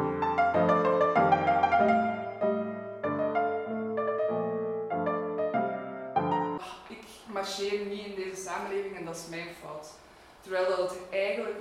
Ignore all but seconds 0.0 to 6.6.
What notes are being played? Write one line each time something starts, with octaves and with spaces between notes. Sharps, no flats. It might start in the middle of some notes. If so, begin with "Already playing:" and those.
Already playing: F2 D3 G3
A5
F5
G2 F3 A3 D#5
D5
C5
D5
F2 D#3 G3 F5
G5
F5
G5
F5
A2 G3 D#5
F5
A2 G3 D#5
G2 D3 A3 D5
D#5
F5
A2 A3
D5
D5
D#5
A#2 F3 A3
G2 F3 A3 F5
D5
D#5
C3 G3 F5
G2 D3 F3 G5
A#5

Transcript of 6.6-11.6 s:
ach, ik marcheer niet in deze samenleving en dat is mijn fout. Terwijl dat het eigenlijk